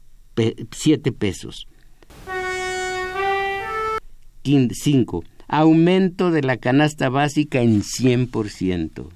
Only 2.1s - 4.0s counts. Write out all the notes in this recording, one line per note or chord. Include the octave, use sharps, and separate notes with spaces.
F#4
G4
A4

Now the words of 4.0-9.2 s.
5 aumento de la canasta básica en 100%.